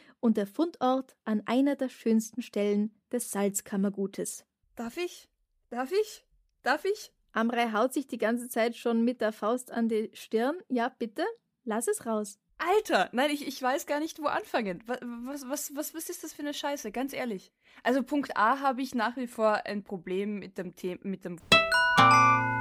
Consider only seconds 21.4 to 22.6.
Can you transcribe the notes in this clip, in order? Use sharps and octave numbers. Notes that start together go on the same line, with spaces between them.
E5
B5 F#6
A#2 C4 D6
A5 C7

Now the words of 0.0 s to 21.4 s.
und der Fundort an einer der schönsten Stellen des Salzkammergutes. Darf ich? Darf ich? Darf ich? Amrei haut sich die ganze Zeit schon mit der Faust an die Stirn. Ja, bitte, lass es raus. Alter, nein, ich, ich weiß gar nicht, wo anfangen. Was, was, was, was ist das für eine Scheiße? Ganz ehrlich. Also Punkt A habe ich nach wie vor ein Problem mit dem, The mit dem